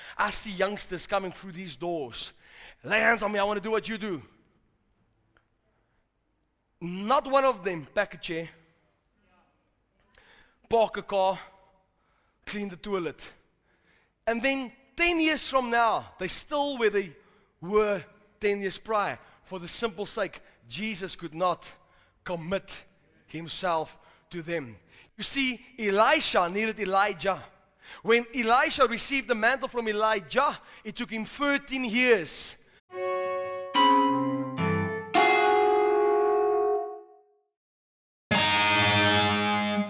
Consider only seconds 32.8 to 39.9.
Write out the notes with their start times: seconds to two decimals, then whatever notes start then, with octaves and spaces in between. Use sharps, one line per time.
32.93 F#4 C#5
33.75 C4 C#4 G#4 B5
34.10 C3
34.58 G2 E3 A4
35.15 F4 F#4 G#4
38.32 G#3 A#5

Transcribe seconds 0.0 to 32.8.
I see youngsters coming through these doors. Lay hands on me. I want to do what you do. not one of them pack a chair, park a car, clean the toilet. And then 10 years from now, they still where they were 10 years prior for the simple sake Jesus could not commit himself to them. You see, Elisha needed Elijah. When Elisha received the mantle from Elijah, it took him 13 years